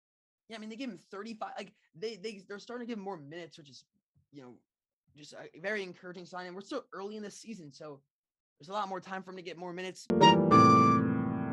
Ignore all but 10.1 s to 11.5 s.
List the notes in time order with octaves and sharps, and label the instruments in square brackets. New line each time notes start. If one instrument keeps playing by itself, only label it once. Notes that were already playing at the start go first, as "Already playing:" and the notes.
Already playing: [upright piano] F3 G3 A3 A#3
[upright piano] E3 G3 [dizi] A#5
[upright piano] A2 C3 [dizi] D6